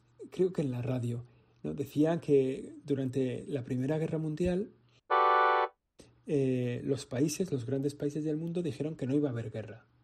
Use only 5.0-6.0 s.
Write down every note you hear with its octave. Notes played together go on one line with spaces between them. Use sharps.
F#4 G4 A4 B4 D5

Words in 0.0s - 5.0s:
creo que en la radio, ¿no? Decía que durante la Primera Guerra Mundial